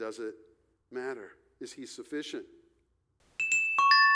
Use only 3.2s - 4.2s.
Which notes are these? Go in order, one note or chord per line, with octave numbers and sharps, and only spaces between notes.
E7
E7
C#6
A6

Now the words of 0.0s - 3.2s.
does it matter? Is he sufficient?